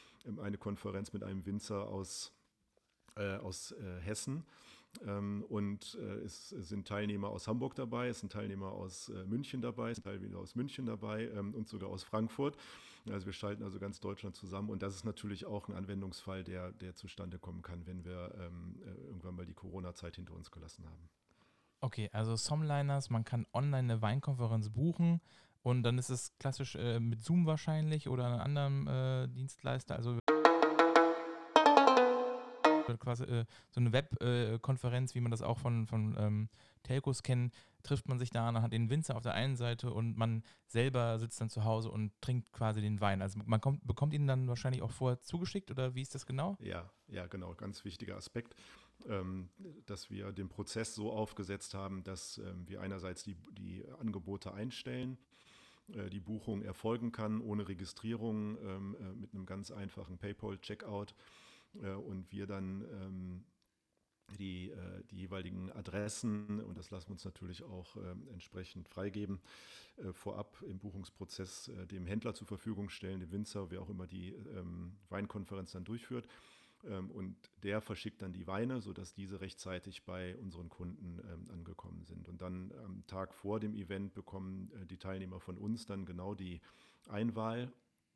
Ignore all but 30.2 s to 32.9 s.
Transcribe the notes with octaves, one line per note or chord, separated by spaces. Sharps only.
D#3
E3
D#3
E3
E3
D#4
D4
C#4
C4
B3
D#3 D#4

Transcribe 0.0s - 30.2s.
eine Konferenz mit einem Winzer aus äh, aus äh, Hessen. Ähm, und äh, es sind Teilnehmer aus Hamburg dabei, es sind Teilnehmer aus äh, München dabei, es sind Teilnehmer aus München dabei ähm, und sogar aus Frankfurt. Also wir schalten also ganz Deutschland zusammen und das ist natürlich auch ein Anwendungsfall, der, der zustande kommen kann, wenn wir ähm, äh, irgendwann mal die Corona-Zeit hinter uns gelassen haben. Okay, also Somliners, man kann online eine Weinkonferenz buchen und dann ist es klassisch äh, mit Zoom wahrscheinlich oder einem anderen äh, Dienstleister, also